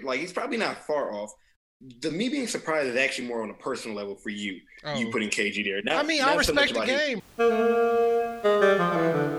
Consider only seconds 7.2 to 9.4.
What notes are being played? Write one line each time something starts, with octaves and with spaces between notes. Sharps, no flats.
A#3
A3
A#3
G#3
G3
F3
F3
E3
D3